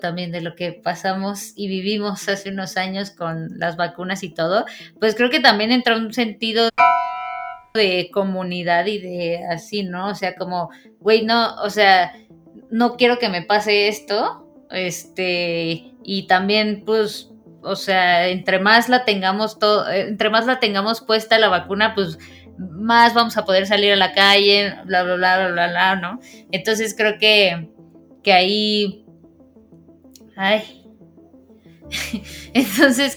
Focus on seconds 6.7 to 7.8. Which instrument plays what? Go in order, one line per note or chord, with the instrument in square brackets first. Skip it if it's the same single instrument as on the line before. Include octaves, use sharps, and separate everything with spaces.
[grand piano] F5 F#5 B5 E6 D7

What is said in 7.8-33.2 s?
de comunidad y de así, ¿no? O sea, como, güey, no, o sea, no quiero que me pase esto, este, y también, pues, o sea, entre más la tengamos todo, entre más la tengamos puesta la vacuna, pues más vamos a poder salir a la calle, bla, bla, bla, bla, bla, bla, ¿no? Entonces creo que, que ahí, ay, entonces